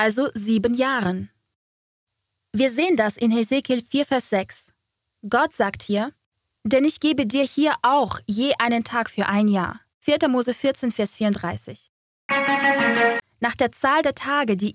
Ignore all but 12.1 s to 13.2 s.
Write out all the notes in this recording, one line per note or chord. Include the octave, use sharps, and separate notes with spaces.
C#4
C#4
C#4
A#3
A#3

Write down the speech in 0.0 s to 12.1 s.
also sieben Jahren. Wir sehen das in Hesekiel 4, Vers 6. Gott sagt hier, denn ich gebe dir hier auch je einen Tag für ein Jahr. 4. Mose 14, Vers 34.